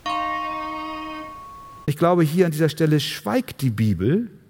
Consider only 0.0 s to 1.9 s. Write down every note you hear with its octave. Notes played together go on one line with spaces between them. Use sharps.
D#4 F5 C6 C#6